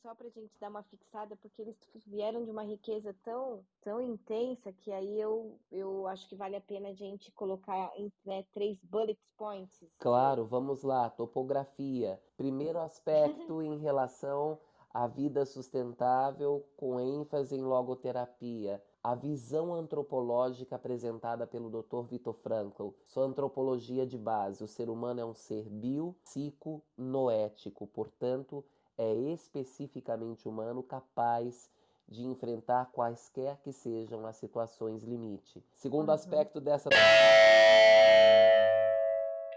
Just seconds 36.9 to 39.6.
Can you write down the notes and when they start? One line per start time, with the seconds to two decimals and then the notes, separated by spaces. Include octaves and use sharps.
36.92 C#5 E5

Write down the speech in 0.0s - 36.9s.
só para a gente dar uma fixada, porque eles vieram de uma riqueza tão, tão intensa que aí eu, eu acho que vale a pena a gente colocar né, três bullet points. Claro, vamos lá. Topografia. Primeiro aspecto em relação à vida sustentável, com ênfase em logoterapia a visão antropológica apresentada pelo Dr. Vitor Frankl, sua antropologia de base. O ser humano é um ser bio, psico, noético, portanto, é especificamente humano capaz de enfrentar quaisquer que sejam as situações limite. Segundo uhum. aspecto dessa